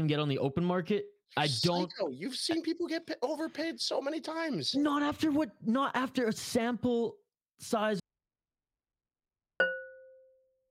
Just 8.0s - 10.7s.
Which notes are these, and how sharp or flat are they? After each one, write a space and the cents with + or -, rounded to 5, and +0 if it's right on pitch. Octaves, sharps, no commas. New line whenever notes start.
C5 +0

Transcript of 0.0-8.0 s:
him get on the open market. I don't. Psycho, You've seen people get pa- overpaid so many times. Not after what? Not after a sample size